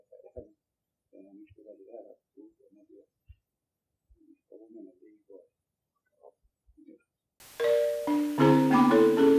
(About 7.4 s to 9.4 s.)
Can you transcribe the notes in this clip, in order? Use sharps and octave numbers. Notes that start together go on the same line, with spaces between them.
A#4 D5
D4
D3 C4 E4 G#4 C5 A#5
A#3 B3 D4 G5 B5 D6
E4 A4 C#5
C#4 G#4 A4